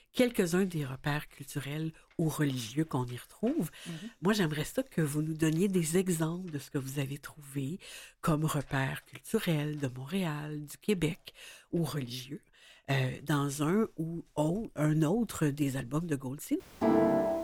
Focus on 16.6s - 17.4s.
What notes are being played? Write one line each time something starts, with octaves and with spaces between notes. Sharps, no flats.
D#2 D3 G3 C4 E4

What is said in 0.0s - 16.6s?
quelques-uns des repères culturels ou religieux qu'on y retrouve. Moi, j'aimerais ça que vous nous donniez des exemples de ce que vous avez trouvé comme repères culturels de Montréal, du Québec ou religieux. Euh, dans un ou au- un autre des albums de Goldstein.